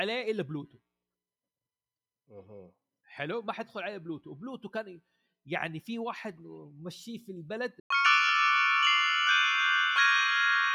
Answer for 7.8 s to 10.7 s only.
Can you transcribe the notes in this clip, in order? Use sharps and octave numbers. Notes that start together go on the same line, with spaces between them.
C#6 F6 C#7
D6 E6 F#6 A6 D7 F7
F6
C7 F7 F#7
F#6 G6 D#7
C#6 F6 F#6 G#6 A#6 D#7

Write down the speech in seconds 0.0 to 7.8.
عليه إلا بلوتو. حلو؟ ما حد يدخل عليه بلوتو. وبلوتو كان يعني في واحد مشيه في البلد